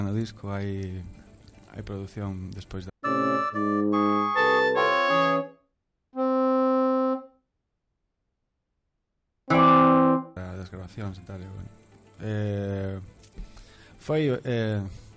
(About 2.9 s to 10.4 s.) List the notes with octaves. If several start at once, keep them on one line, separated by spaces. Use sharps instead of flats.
A2 C3 C#4 D5 E6
G#2 D5
G#4 C#6
C2 A4 B4 A5
C4 F4 C#5
E3 C#4 G#4
C4
E3 C4 D5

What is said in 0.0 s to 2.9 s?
no disco, hai hai produción despois